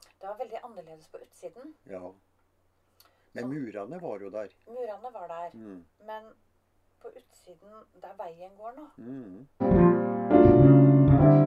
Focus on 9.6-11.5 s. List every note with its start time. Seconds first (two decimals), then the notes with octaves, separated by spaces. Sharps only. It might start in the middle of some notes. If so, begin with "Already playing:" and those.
Already playing: A#2 G3 C4
9.71 F#3
9.76 F3
10.30 F#3 A3 D4 F4
10.45 B2
10.59 C#3
11.08 C#3
11.18 D3 G3 C4 E4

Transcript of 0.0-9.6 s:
Det var veldig annerledes på utsiden. ja. Men murene var jo der. Murene var der. Mm. Men på utsiden der veien går nå, Mm.